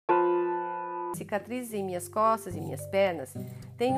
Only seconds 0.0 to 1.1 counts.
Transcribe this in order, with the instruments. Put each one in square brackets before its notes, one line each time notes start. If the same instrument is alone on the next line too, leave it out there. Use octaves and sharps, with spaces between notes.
[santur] F3 B4 A5